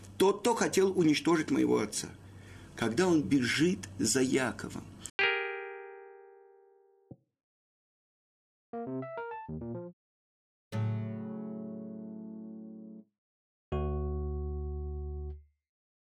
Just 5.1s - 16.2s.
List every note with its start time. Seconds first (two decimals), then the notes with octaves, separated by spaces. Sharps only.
5.19 G4 G#4 A#4
8.73 A#3
8.87 C3
9.02 E5
9.17 A#4
9.31 A5
9.49 D#2
9.61 A#2
9.74 F3
10.72 A2 C#3 F#3
13.72 D2 F#4